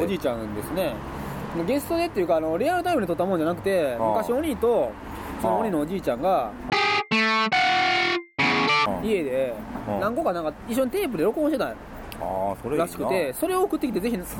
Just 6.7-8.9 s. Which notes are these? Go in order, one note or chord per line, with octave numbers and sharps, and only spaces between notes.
G4 G#4
A3
F4 F#5
E2 C#3
A4 D5